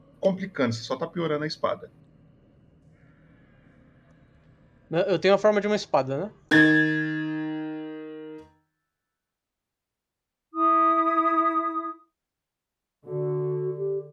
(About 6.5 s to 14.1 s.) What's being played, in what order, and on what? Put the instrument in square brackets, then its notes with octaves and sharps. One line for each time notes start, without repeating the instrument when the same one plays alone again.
[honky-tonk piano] D#3 G#6 A6
[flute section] E4 D#6
[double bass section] D3 [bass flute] F#4
[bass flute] G4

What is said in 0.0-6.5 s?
complicando, você só tá piorando a espada. Eu tenho a forma de uma espada, né?